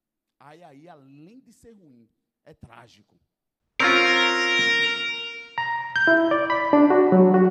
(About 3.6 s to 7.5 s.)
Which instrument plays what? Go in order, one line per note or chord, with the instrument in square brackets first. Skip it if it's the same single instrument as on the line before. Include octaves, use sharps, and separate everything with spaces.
[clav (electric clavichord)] C4 C#4 F4 [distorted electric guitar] A#4
[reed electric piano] A#5
G6
E4
D5
B5
D4
F#4
F#3
F#4